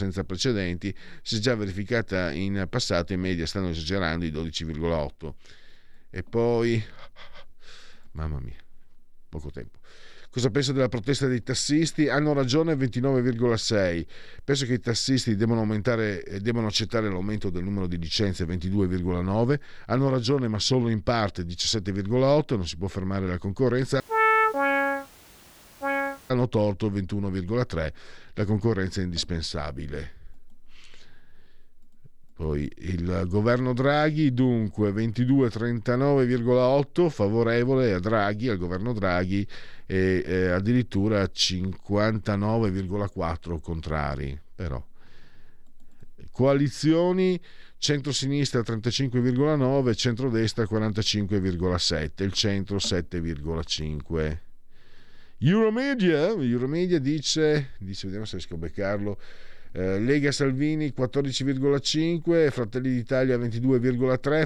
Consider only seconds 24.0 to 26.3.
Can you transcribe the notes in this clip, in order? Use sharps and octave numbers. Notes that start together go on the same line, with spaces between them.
A4
C#4
C#4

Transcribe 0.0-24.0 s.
senza precedenti, si è già verificata in passato, in media stanno esagerando i 12,8% e poi mamma mia poco tempo cosa penso della protesta dei tassisti? Hanno ragione 29,6 penso che i tassisti devono aumentare e devono accettare l'aumento del numero di licenze 22,9 hanno ragione ma solo in parte 17,8 non si può fermare la concorrenza.